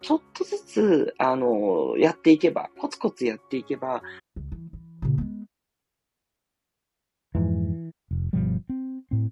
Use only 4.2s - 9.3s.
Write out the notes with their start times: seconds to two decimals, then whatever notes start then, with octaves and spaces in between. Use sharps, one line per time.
4.36 C#2
4.52 E3
4.73 E3
5.02 A#2 C#3
5.18 G#3 B3
7.35 F2 G#2 E3
8.11 F1
8.33 G1 B2 F3 G3
8.69 C4
9.11 A2 C4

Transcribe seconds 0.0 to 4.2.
ちょっとずつ、あの、やっていけば、コツコツやっていけば